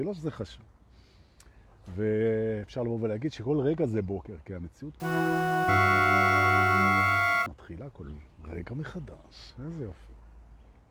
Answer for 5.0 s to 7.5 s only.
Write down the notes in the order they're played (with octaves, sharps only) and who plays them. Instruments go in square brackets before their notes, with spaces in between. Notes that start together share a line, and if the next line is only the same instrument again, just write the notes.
[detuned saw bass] E3 [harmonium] F#4 F#5
[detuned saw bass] G2 [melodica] E5 F5 C#6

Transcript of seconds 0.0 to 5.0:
לא שזה חשוב. ואפשר לבוא ולהגיד שכל רגע זה בוקר, כי המציאות